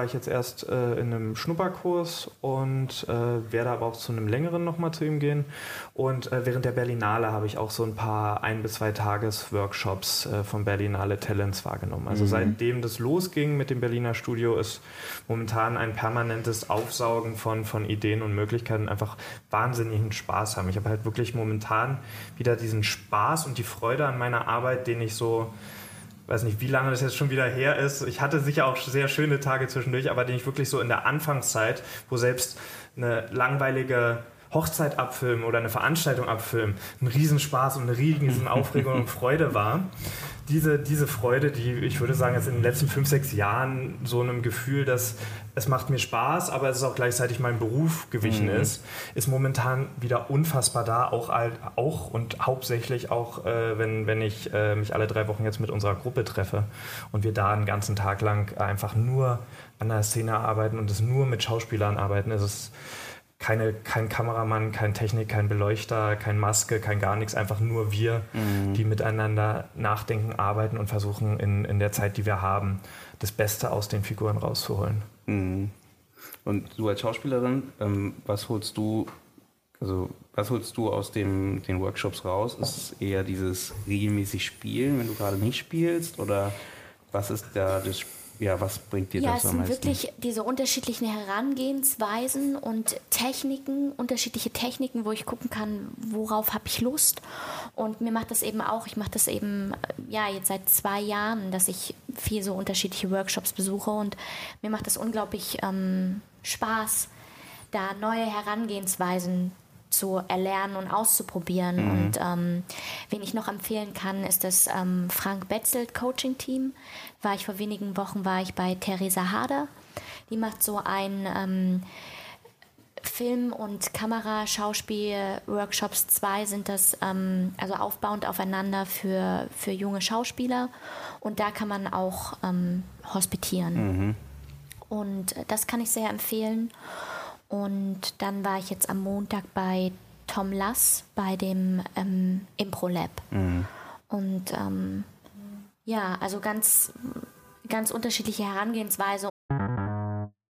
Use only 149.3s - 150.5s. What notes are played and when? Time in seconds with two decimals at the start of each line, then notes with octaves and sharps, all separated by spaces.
149.50 C#3
149.59 G2
149.68 B2
149.77 G2
149.86 G#2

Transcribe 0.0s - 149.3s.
ich jetzt erst äh, in einem Schnupperkurs und äh, werde aber auch zu einem längeren nochmal zu ihm gehen. Und äh, während der Berlinale habe ich auch so ein paar ein- bis zwei Tages-Workshops äh, von Berlinale Talents wahrgenommen. Also mhm. seitdem das losging mit dem Berliner Studio ist momentan ein permanentes Aufsaugen von, von Ideen und Möglichkeiten, einfach wahnsinnigen Spaß haben. Ich habe halt wirklich momentan wieder diesen Spaß und die Freude an meiner Arbeit, den ich so weiß nicht, wie lange das jetzt schon wieder her ist. Ich hatte sicher auch sehr schöne Tage zwischendurch, aber den ich wirklich so in der Anfangszeit, wo selbst eine langweilige Hochzeit abfilmen oder eine Veranstaltung abfilmen ein Riesenspaß und eine riesen Aufregung und Freude war. Diese, diese Freude, die ich würde sagen, jetzt in den letzten fünf, sechs Jahren so einem Gefühl, dass es macht mir Spaß, aber es ist auch gleichzeitig mein Beruf gewichen mhm. ist, ist momentan wieder unfassbar da, auch, auch und hauptsächlich auch, äh, wenn, wenn ich äh, mich alle drei Wochen jetzt mit unserer Gruppe treffe und wir da einen ganzen Tag lang einfach nur an der Szene arbeiten und es nur mit Schauspielern arbeiten, ist es keine, kein Kameramann, kein Technik, kein Beleuchter, kein Maske, kein gar nichts, einfach nur wir, mhm. die miteinander nachdenken, arbeiten und versuchen in, in der Zeit, die wir haben, das Beste aus den Figuren rauszuholen. Mhm. Und du als Schauspielerin, ähm, was holst du, also was holst du aus dem, den Workshops raus? Ist es eher dieses regelmäßig Spielen, wenn du gerade nicht spielst? Oder was ist da das Spiel? Ja, was bringt dir ja, das am meisten? Ja, es sind wirklich diese unterschiedlichen Herangehensweisen und Techniken, unterschiedliche Techniken, wo ich gucken kann, worauf habe ich Lust. Und mir macht das eben auch, ich mache das eben ja jetzt seit zwei Jahren, dass ich viel so unterschiedliche Workshops besuche und mir macht das unglaublich ähm, Spaß, da neue Herangehensweisen zu erlernen und auszuprobieren. Mhm. Und ähm, wen ich noch empfehlen kann, ist das ähm, Frank Betzelt Coaching Team. War ich vor wenigen Wochen war ich bei Theresa Harder. Die macht so ein ähm, Film- und Kamera-Schauspiel-Workshops. Zwei sind das ähm, also aufbauend aufeinander für, für junge Schauspieler. Und da kann man auch ähm, hospitieren. Mhm. Und das kann ich sehr empfehlen. Und dann war ich jetzt am Montag bei Tom Lass bei dem ähm, Impro Lab. Mhm. Und ähm, ja, also ganz, ganz unterschiedliche Herangehensweise